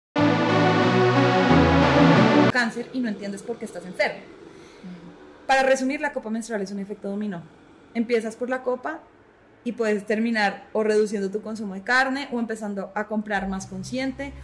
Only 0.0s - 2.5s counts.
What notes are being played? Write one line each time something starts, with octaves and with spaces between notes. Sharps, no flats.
A2 E3 B3 D4
F#4
B2 F#3 B3 F#4
C#4
E2 C#3 E3 B3 C#4
D4
B2 F#3 A3 D4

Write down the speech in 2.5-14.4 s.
cáncer y no entiendes por qué estás enfermo. Para resumir, la copa menstrual es un efecto dominó. Empiezas por la copa y puedes terminar o reduciendo tu consumo de carne o empezando a comprar más consciente